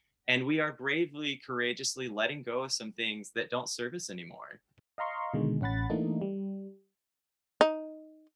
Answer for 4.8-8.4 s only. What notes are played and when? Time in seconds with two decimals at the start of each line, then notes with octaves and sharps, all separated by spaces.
4.98 D#5 F5 A#5 C6 C#6
5.34 B2 D3 D#3 G#3
5.61 A1 C#4 F#5 B5 A6
5.90 E3 A3 A#3 D4 D#4
6.21 G3
7.61 D#4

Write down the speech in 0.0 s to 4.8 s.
And we are bravely, courageously letting go of some things that don't serve us anymore.